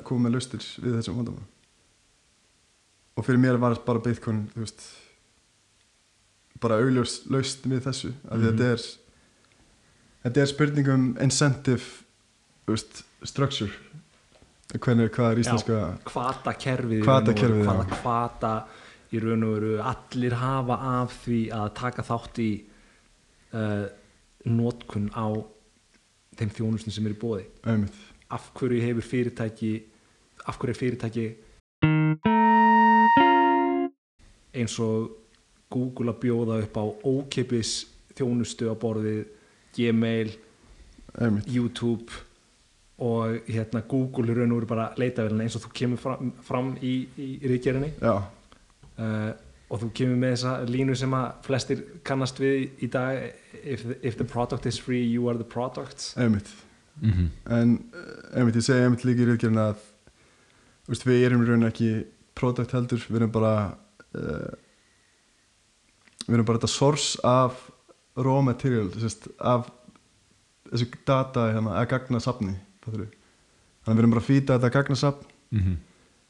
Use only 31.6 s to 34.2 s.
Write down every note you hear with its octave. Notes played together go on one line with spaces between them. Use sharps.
D#3
A3 A#5
C#4 F4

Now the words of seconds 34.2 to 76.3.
eins og Google að bjóða upp á ókipis þjónustu á borðið Gmail, einmitt. YouTube og hérna Google í raun og veru bara leitavelina eins og þú kemur fram, fram í, í ríkjerinni já, uh, og þú kemur með þessa línu sem að flestir kannast við í dag if, if the product is free, you are the product. Einmitt. Mm en eh, einmitt, ég segi einmitt líka í rauðgerðin að veist, við erum raun ekki product heldur, við erum bara uh, við erum bara þetta source af raw material sérst, af þessu data hérna, að gagna safni þannig að við erum bara að fýta þetta gagnasafn -hmm.